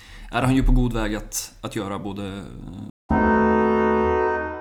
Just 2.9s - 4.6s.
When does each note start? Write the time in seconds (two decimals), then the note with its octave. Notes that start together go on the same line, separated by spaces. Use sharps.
3.11 D#2 A3 C4 D#4 F#4 A4 B4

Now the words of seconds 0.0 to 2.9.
är han ju på god väg att, att göra både eh,